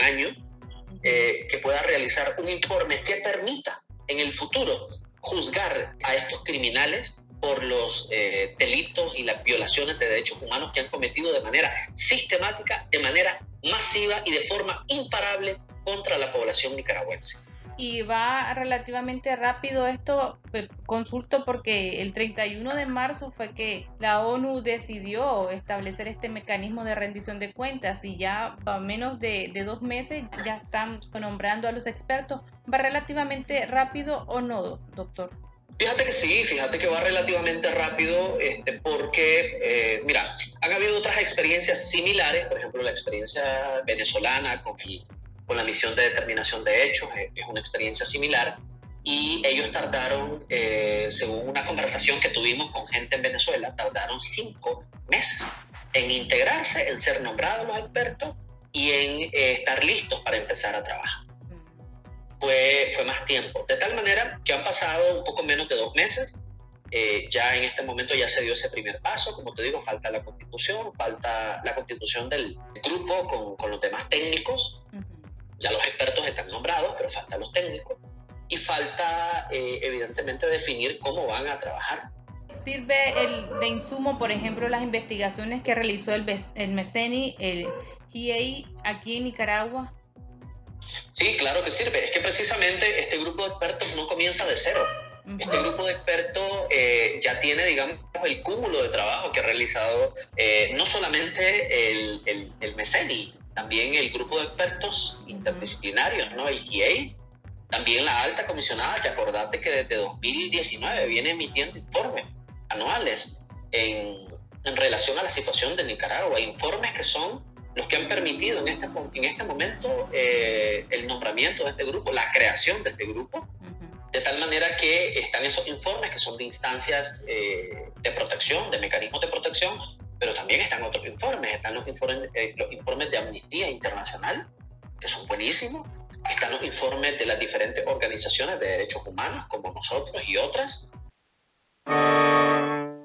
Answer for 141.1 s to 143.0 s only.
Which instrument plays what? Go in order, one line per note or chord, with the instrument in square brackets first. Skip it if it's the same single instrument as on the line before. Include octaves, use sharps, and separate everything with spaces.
[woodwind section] D#2 B3 C#6 [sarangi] D3 [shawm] D#5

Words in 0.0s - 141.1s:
año, eh, que pueda realizar un informe que permita en el futuro juzgar a estos criminales por los eh, delitos y las violaciones de derechos humanos que han cometido de manera sistemática, de manera masiva y de forma imparable contra la población nicaragüense y va relativamente rápido esto. Eh, consulto porque el 31 de marzo fue que la ONU decidió establecer este mecanismo de rendición de cuentas y ya a menos de, dos meses ya están nombrando a los expertos. ¿Va relativamente rápido o no, doctor? Fíjate que sí, fíjate que va relativamente rápido este, porque, eh, mira, han habido otras experiencias similares, por ejemplo la experiencia venezolana con el con la misión de determinación de hechos, es una experiencia similar, y ellos tardaron, eh, según una conversación que tuvimos con gente en Venezuela, tardaron cinco meses en integrarse, en ser nombrados los expertos y en eh, estar listos para empezar a trabajar. Fue, fue más tiempo, de tal manera que han pasado un poco menos de dos meses. Eh, ya en este momento ya se dio ese primer paso, como te digo, falta la constitución, falta la constitución del grupo con, con los demás técnicos, ya los expertos están nombrados, pero faltan los técnicos y falta eh, evidentemente definir cómo van a trabajar. ¿Sirve el, de insumo, por ejemplo, las investigaciones que realizó el, el MECENI, el GIEI aquí en Nicaragua? Sí, claro que sirve. Es que precisamente este grupo de expertos no comienza de cero. Este grupo de expertos eh, ya tiene, digamos, el cúmulo de trabajo que ha realizado eh, no solamente el, el, el MECENI, también el grupo de expertos interdisciplinarios, ¿no? el GA, también la alta comisionada, que acordate que desde 2019 viene emitiendo informes anuales en, en relación a la situación de Nicaragua, informes que son los que han permitido en este, en este momento eh, el nombramiento de este grupo, la creación de este grupo, de tal manera que están esos informes que son de instancias eh, de protección, de mecanismos de protección, pero también están otros informes, están los informes, eh, los informes de Amnistía Internacional, que son buenísimos, están los informes de las diferentes organizaciones de derechos humanos, como nosotros y otras,